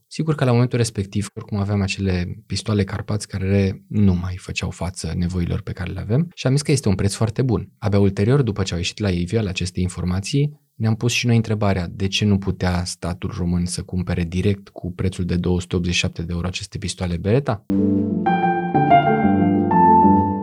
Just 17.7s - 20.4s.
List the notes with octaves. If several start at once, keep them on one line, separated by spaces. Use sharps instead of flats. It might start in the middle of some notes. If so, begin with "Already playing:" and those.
Already playing: G2
A3
A3
F3
F3 G5
F3 G5
F3
D3 G5
D3 F5
A3 G5
G2
F3
A3
F2 A5
A3
G2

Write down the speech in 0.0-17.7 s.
Sigur că la momentul respectiv, oricum aveam acele pistoale Carpați care nu mai făceau față nevoilor pe care le avem și am zis că este un preț foarte bun. Abia ulterior, după ce au ieșit la iveală aceste informații, ne-am pus și noi întrebarea de ce nu putea statul român să cumpere direct cu prețul de 287 de euro aceste pistoale Beretta?